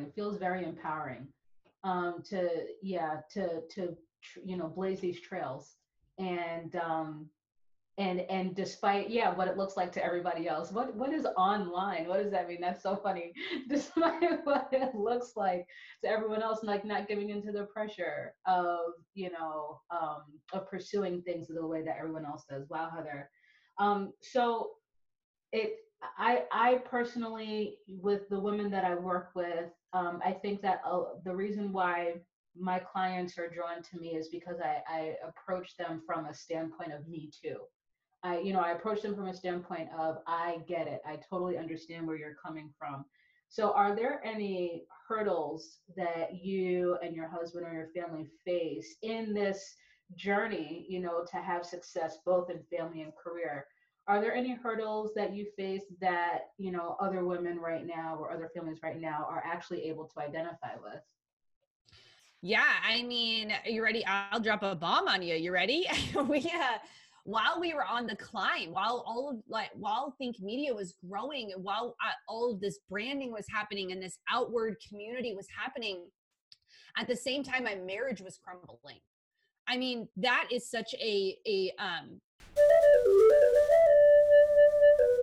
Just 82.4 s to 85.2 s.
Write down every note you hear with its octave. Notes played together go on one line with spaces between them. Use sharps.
D5
E5
D5
B4
G4
A4
D5
B4
D5
E5
D5
B4